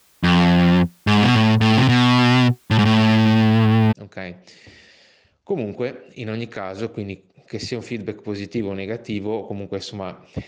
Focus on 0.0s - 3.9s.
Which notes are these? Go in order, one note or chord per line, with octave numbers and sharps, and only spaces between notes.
F2
G#2
B2
A2
A2
C3
B2
A2
G#2
A2